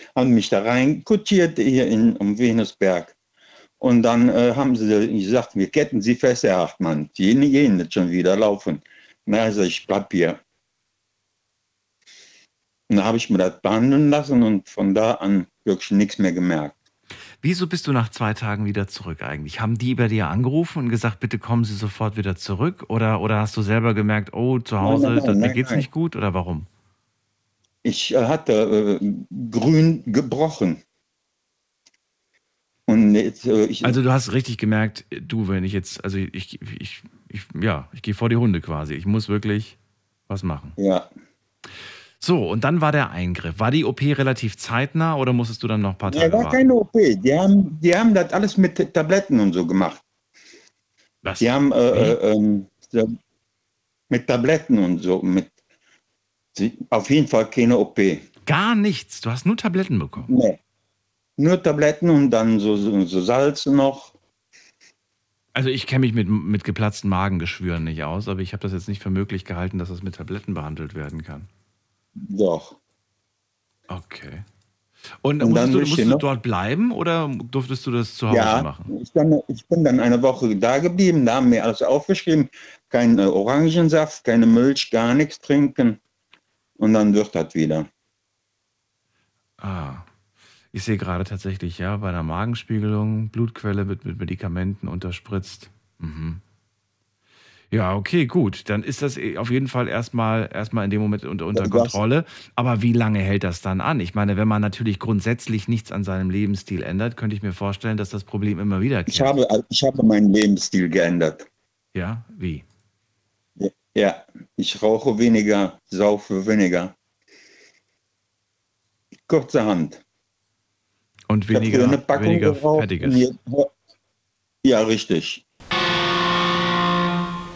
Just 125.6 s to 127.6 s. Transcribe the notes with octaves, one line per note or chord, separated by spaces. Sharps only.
F3 F#4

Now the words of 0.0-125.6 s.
haben mich da reinkutschiert hier in, um Venusberg. Und dann äh, haben sie gesagt, wir ketten sie fest, Herr Hartmann. Die gehen jetzt schon wieder laufen. Na, also ich bleib hier. Und da habe ich mir das behandeln lassen und von da an wirklich nichts mehr gemerkt. Wieso bist du nach zwei Tagen wieder zurück eigentlich? Haben die bei dir angerufen und gesagt, bitte kommen Sie sofort wieder zurück? Oder, oder hast du selber gemerkt, oh, zu Hause, nein, nein, da- mir nein, geht's nein. nicht gut? Oder warum? Ich äh, hatte äh, grün gebrochen. Und jetzt, äh, ich, Also du hast richtig gemerkt, du, wenn ich jetzt, also ich, ich, ich ja, ich gehe vor die Hunde quasi. Ich muss wirklich was machen. ja, So, und dann war der Eingriff. War die OP relativ zeitnah oder musstest du dann noch ein paar Tage Ja, war warten? keine OP. Die haben, die haben das alles mit Tabletten und so gemacht. Was? Die haben äh, äh, so mit Tabletten und so. Mit, auf jeden Fall keine OP. Gar nichts. Du hast nur Tabletten bekommen. Nee. Nur Tabletten und dann so, so, so Salz noch. Also ich kenne mich mit, mit geplatzten Magengeschwüren nicht aus, aber ich habe das jetzt nicht für möglich gehalten, dass das mit Tabletten behandelt werden kann. Doch. Okay. Und, Und musstest, dann du, musstest du dort bleiben oder durftest du das zu Hause Ja, machen? ich, dann, ich bin dann eine Woche da geblieben. Da haben wir alles aufgeschrieben. Kein äh, Orangensaft, keine Milch, gar nichts trinken. Und dann wird das wieder. Ah. Ich sehe gerade tatsächlich, ja, bei einer Magenspiegelung, Blutquelle wird mit Medikamenten unterspritzt. Mhm. Ja, okay, gut. Dann ist das eh auf jeden Fall erstmal, erstmal in dem Moment unter, unter Kontrolle. Aber wie lange hält das dann an? Ich meine, wenn man natürlich grundsätzlich nichts an seinem Lebensstil ändert, könnte ich mir vorstellen, dass das Problem immer wieder Ich habe, ich habe meinen Lebensstil geändert. Ja, wie? Ja, ich rauche weniger, saufe weniger. Kurzerhand. Und weniger, weniger geraucht jetzt- Ja, richtig.